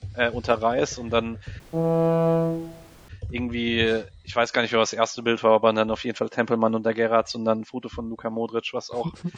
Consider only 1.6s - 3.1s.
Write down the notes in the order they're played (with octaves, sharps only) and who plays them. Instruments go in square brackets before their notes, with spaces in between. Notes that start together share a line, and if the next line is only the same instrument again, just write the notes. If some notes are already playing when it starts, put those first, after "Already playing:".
[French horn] E3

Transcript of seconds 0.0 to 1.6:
Äh, unter Reis und dann